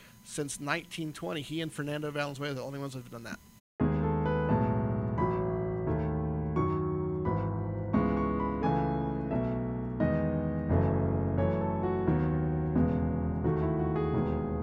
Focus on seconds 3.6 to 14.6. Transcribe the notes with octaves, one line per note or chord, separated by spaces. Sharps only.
D#2 D#3 G#3 B3 G#4
A4
B4
B1 A2 G#3 B3 A5
A1 A2 F#3 B5
D#2 D#3 A3
F#2 D#3 F#3 C#6
G#1 G#2 E3 B5
C#2 C#3 E3 G#3 B3 C#6
C#6
B5
C#2 C#3 E3 A3 G#5
B1 B2 A3 E5
E2 D#3 G#3 B3 D#5
F#1 F#2 C#3 E3 A3
F#2 E3 A3 C#5
A4
F#4
D#2 D#3 F#3 B3
E1 E2 C#3 G#3 B3
D#2 D#3 A3 F#4
E4
F#4
G#4
E1 D#2 D#3 G#3 B3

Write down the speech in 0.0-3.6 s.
since 1920. He and Fernando Valenzuela are the only ones that have done that.